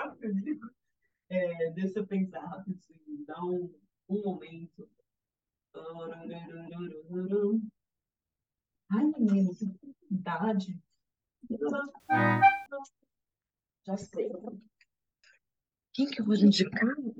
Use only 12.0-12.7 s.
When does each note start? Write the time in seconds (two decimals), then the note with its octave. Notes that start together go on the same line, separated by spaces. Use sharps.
12.10 A#2 G3 B3 D#4 G5
12.42 G5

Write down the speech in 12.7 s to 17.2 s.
Já sei. Quem que eu vou indicar?